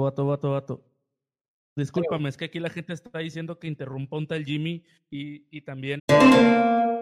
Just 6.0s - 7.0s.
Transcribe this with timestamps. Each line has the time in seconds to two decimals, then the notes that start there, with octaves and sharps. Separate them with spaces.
6.09 D3
6.20 C4
6.32 A#3